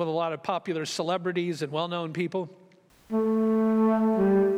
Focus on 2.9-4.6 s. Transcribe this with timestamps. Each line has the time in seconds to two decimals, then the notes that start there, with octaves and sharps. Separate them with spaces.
3.12 A3
4.18 G3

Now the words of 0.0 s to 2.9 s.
with a lot of popular celebrities and well known people.